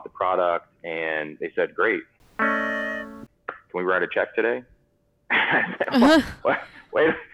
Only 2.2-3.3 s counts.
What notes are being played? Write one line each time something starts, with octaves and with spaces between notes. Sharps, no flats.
A3 C#4 D5 D#5